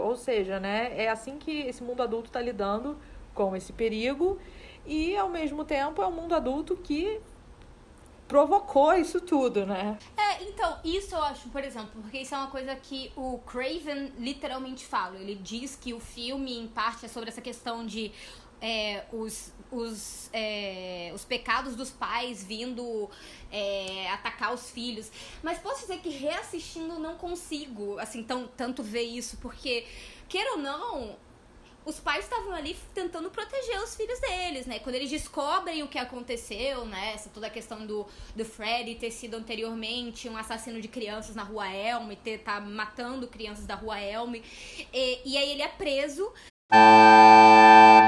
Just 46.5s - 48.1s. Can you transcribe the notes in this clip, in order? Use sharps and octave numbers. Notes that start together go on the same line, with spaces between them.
A2 G5 A5 G6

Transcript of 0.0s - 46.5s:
Ou seja, né? É assim que esse mundo adulto está lidando com esse perigo e ao mesmo tempo é um mundo adulto que provocou isso tudo, né? É, então, isso eu acho, por exemplo, porque isso é uma coisa que o Craven literalmente fala. Ele diz que o filme, em parte, é sobre essa questão de é, os, os, é, os pecados dos pais vindo é, atacar os filhos. Mas posso dizer que reassistindo não consigo, assim, tão, tanto ver isso, porque, queira ou não, os pais estavam ali tentando proteger os filhos deles, né? Quando eles descobrem o que aconteceu, né? Essa toda a questão do, do Freddy ter sido anteriormente um assassino de crianças na rua Elm, ter tá matando crianças da rua Elm. E, e aí ele é preso,